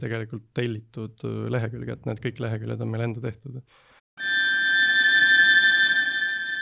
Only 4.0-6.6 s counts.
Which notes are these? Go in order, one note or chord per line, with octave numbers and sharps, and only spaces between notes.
G6 A6